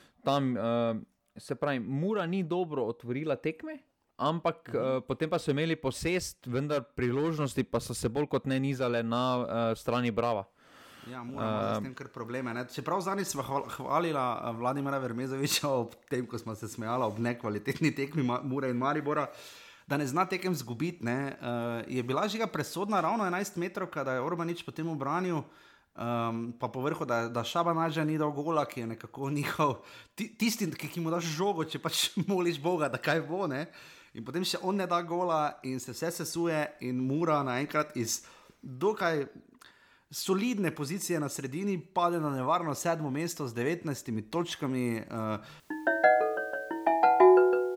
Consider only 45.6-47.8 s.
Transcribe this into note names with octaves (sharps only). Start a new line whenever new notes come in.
D#4
E4 C#5 E5
B4 D#5 F#5
A4
C#5
C#5
E4
E4 E5 G#5
B4 F#5 A5
F#4 E5 G#5
B4
B4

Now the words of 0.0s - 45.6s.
Tam uh, se pravi, Mura ni dobro otvorila tekme. Ampak uh, potem pa so imeli posest, vendar priložnosti pa so se bolj kot ne nizale na uh, strani Brava. Ja, moramo uh, s tem kar probleme. Ne? Čeprav zadnjič smo hvalili Vladimira Vermezoviča ob tem, ko smo se smejali ob nekvalitetni tekmi Mura in Maribora. Da ne zna tekem zgubiti, uh, je bila žiga presodna ravno 11 metrov, da je Orbanič potem obranil, um, pa povrhu, da, da Šaba naža ni dal gola, ki je nekako njihov, tisti, ki, ki mu daš žogo, če pač moliš Boga, da kaj bo. Ne? In potem še on ne da gola in se vse sesuje in mura naenkrat iz dokaj solidne pozicije na sredini, pade na nevarno sedmo mesto z 19 točkami, uh,